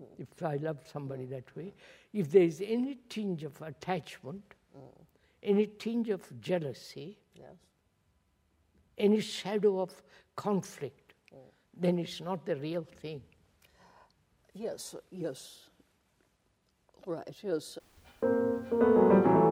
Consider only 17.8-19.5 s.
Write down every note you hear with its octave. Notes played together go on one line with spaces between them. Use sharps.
A#3 C4
A#3
A3 B3
F#3 G#3
F3 G3
E3 F#3
A3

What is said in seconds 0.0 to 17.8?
If I love somebody that way, if there is any tinge of attachment, any tinge of jealousy, Yes. any shadow of conflict, then it's not the real thing. Yes, yes. Right, yes.